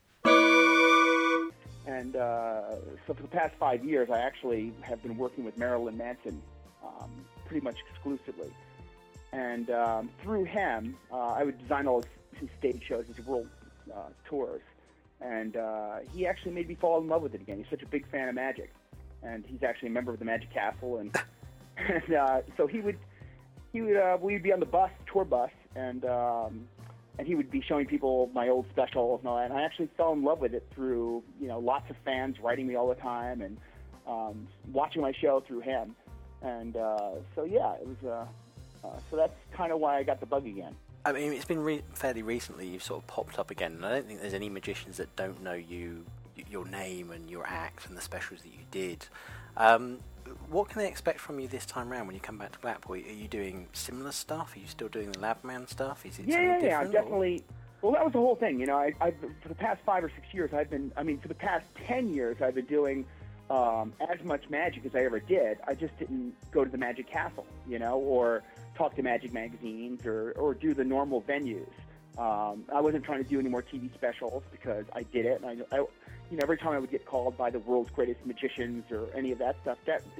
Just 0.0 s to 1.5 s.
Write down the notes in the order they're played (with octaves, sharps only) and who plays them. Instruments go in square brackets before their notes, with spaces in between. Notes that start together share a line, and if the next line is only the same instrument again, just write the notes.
[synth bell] A#3 C#5 D#5 [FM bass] E4 [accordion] B4 C#6 [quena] D6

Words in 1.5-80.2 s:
And uh, so for the past five years, I actually have been working with Marilyn Manson um, pretty much exclusively. And um, through him, uh, I would design all his, his stage shows, his world uh, tours. And uh, he actually made me fall in love with it again. He's such a big fan of magic. And he's actually a member of the Magic Castle. And, and uh, so he would, he would, uh, we'd be on the bus, tour bus, and, um, and he would be showing people my old specials and all that. And I actually fell in love with it through, you know, lots of fans writing me all the time and um, watching my show through him. And uh, so, yeah, it was. Uh, uh, so that's kind of why I got the bug again. I mean, it's been re- fairly recently you've sort of popped up again, and I don't think there's any magicians that don't know you, your name and your act and the specials that you did. Um, what can they expect from you this time around when you come back to Blackpool? Are you doing similar stuff? Are you still doing the Labman stuff? Is it yeah, yeah, yeah, I'm definitely. Well, that was the whole thing. You know, I, I've for the past five or six years, I've been. I mean, for the past ten years, I've been doing um, as much magic as I ever did. I just didn't go to the Magic Castle, you know, or talk to Magic magazines or, or do the normal venues. Um, I wasn't trying to do any more TV specials because I did it. And I, I, you know, every time I would get called by the world's greatest magicians or any of that stuff, that